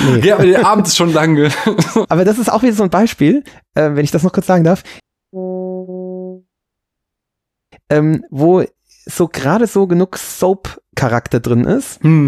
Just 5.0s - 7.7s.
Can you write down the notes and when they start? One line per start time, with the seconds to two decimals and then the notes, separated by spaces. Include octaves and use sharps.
5.35 F#3
5.87 F#3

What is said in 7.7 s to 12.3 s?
ähm, wo so gerade so genug Soap-Charakter drin ist, mhm.